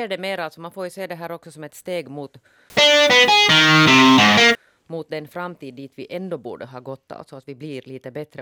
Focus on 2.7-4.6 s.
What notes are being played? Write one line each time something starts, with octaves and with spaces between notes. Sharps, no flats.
D4
B3
G#4
D#3
C3
G#2
A#3